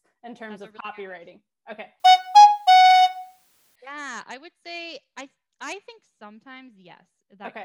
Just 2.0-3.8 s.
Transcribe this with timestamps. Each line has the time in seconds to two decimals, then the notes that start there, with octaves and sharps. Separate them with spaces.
2.05 F#5
2.35 G#5
2.67 F#5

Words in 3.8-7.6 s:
Yeah, I would say I I think sometimes yes, that okay.